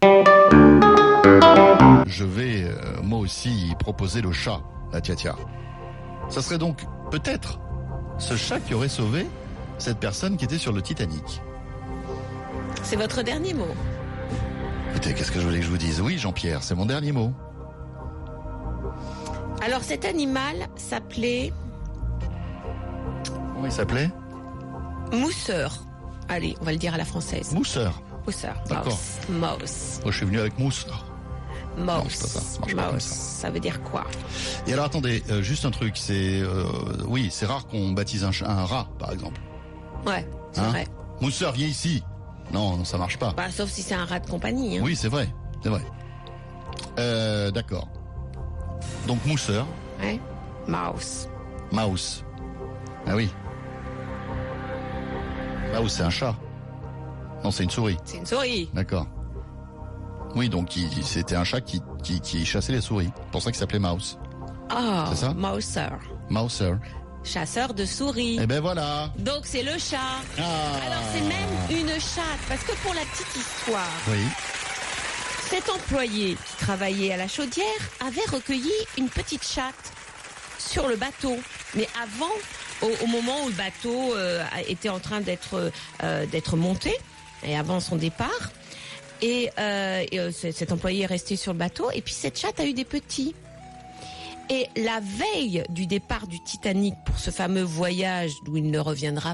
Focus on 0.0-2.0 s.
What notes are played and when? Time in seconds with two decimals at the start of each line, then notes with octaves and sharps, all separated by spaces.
0.02 G3
0.26 D5
0.51 D2
0.82 G#4
0.97 G#4
1.24 G2
1.42 E4
1.56 G3
1.80 C2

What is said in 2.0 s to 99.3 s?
je vais moi aussi proposer le chat, la tia tia. Ça serait donc peut-être ce chat qui aurait sauvé cette personne qui était sur le Titanic. c'est votre dernier mot. Écoutez, qu'est-ce que je voulais que je vous dise? Oui, Jean-Pierre, c'est mon dernier mot. Alors cet animal s'appelait Comment il s'appelait? Mousseur. Allez, on va le dire à la française. Mousseur. Mousseur. D'accord. Mouse. Mouse. Moi, je suis venu avec mousse. Non, Mouse. c'est pas ça, ça marche pas comme Mouse. ça. Ça veut dire quoi? Et alors attendez, euh, juste un truc, c'est euh, oui, c'est rare qu'on baptise un, un rat, par exemple. Ouais, c'est Hein vrai. Mousseur, viens ici. Non, non, ça marche pas. Bah, sauf si c'est un rat de compagnie. Hein. Oui, c'est vrai, c'est vrai. Euh, D'accord. Donc mousseur, Ouais. Mouse. mouse. Ah oui. Mouse, c'est un chat. Non, c'est une souris. C'est une souris. D'accord. Oui, donc il- c'était un chat qui, qui, qui chassait les souris. C'est pour ça qu'il s'appelait mouse. Oh, C'est ça? Mouser. Mouser. Chasseur de souris. Eh ben voilà. Donc c'est le chat. Ah. Alors c'est même une chatte. Parce que pour la petite histoire, Oui. cet employé qui travaillait à la chaudière avait recueilli une petite chatte sur le bateau. Mais avant, au, au moment où le bateau euh, était en train d'être euh, d'être monté, et avant son départ, et, euh, et, cet employé est resté sur le bateau, et puis cette chatte a eu des petits. Et la veille du départ du Titanic pour ce fameux voyage d'où il ne reviendra